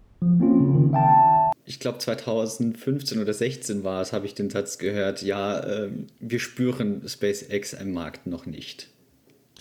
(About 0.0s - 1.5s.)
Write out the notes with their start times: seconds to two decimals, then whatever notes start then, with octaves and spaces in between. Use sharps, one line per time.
0.22 F3
0.40 A#3 C4 C#4 F4
0.60 C#3
0.75 D#3
0.93 E5 G5 A5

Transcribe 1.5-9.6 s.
ich glaube 2015 oder 16 war es, habe ich den Satz gehört, ja, äh, wir spüren SpaceX am Markt noch nicht.